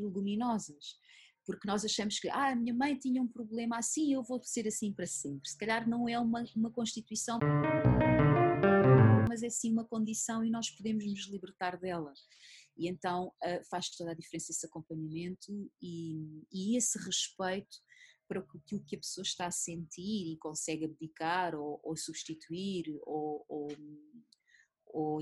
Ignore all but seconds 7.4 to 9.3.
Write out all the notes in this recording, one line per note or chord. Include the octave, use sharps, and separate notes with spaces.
D3
D#4
B1
D#4
D3
F4
G3
C3
A2